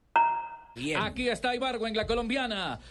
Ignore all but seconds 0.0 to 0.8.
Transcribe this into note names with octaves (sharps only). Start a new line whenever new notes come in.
A#5